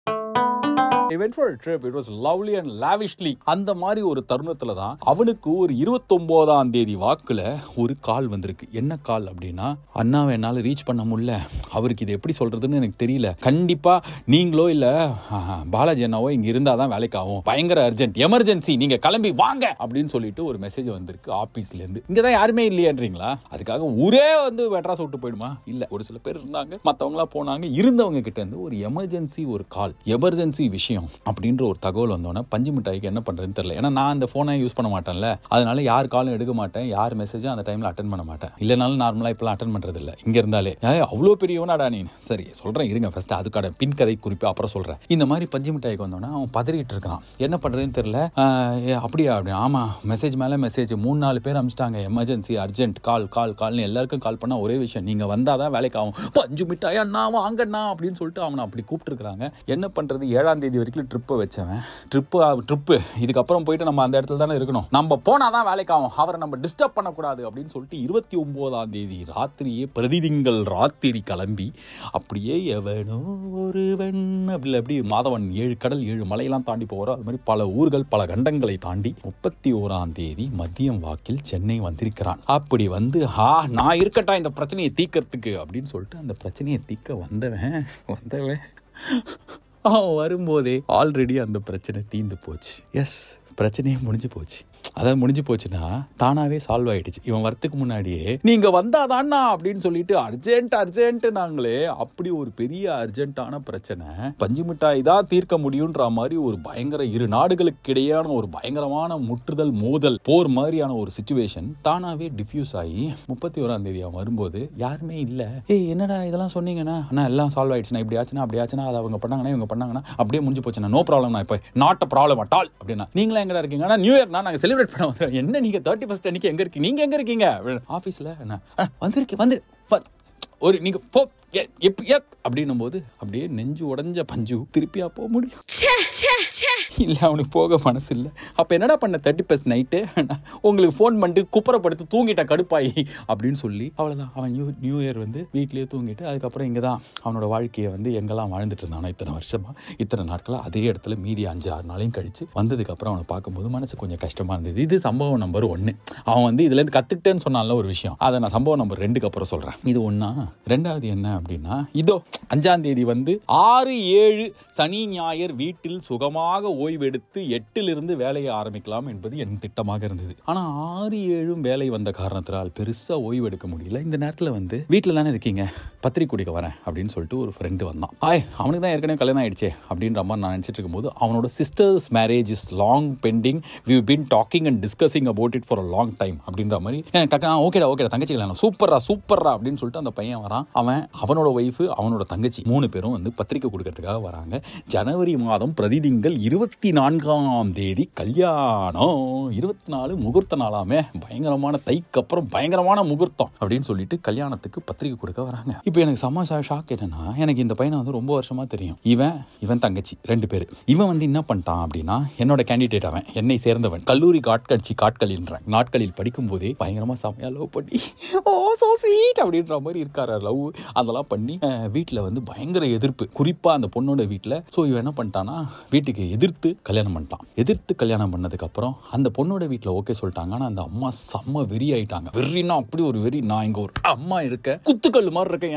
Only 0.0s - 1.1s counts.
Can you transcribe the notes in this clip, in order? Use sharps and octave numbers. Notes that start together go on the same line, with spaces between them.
A3
B3
D4
C4
B3